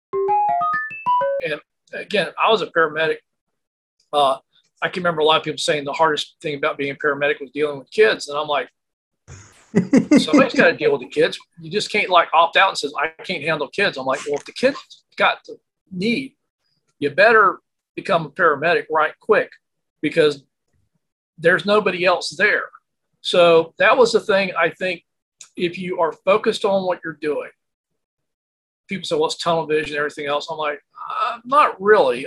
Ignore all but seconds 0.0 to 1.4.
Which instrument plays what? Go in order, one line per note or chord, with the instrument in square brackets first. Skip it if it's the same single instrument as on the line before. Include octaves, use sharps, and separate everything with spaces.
[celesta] G4
G#5
F5
D#6
A6
E7
B5
C#5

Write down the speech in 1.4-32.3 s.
And again, I was a paramedic. Uh, I can remember a lot of people saying the hardest thing about being a paramedic was dealing with kids. And I'm like, Somebody's got to deal with the kids. You just can't like opt out and says, I can't handle kids. I'm like, well, if the kid's got the need, you better become a paramedic right quick because there's nobody else there. So that was the thing I think if you are focused on what you're doing, people say, well, it's tunnel vision, everything else. I'm like, uh, not really.